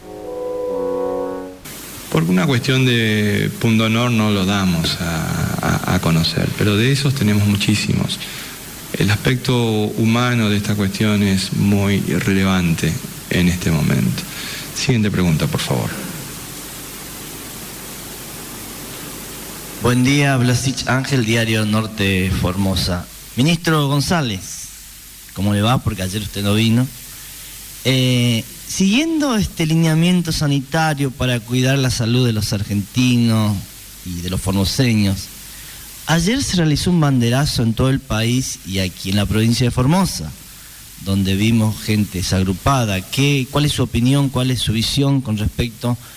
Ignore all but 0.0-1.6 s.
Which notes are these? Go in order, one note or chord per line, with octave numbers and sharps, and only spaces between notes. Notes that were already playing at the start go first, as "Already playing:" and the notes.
Already playing: G#2 F#3
B4
F#2 F#3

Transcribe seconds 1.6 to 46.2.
Por una cuestión de punto honor no lo damos a, conocer, pero de esos tenemos muchísimos. El aspecto humano de esta cuestión es muy relevante en este momento. Siguiente pregunta, por favor. Buen día, Blasich Ángel, Diario Norte Formosa. Ministro González, ¿cómo le va? Porque ayer usted no vino. Eh, siguiendo este lineamiento sanitario para cuidar la salud de los argentinos y de los formoseños, ayer se realizó un banderazo en todo el país y aquí en la provincia de Formosa, donde vimos gente desagrupada. ¿Qué, ¿Cuál es su opinión, cuál es su visión con respecto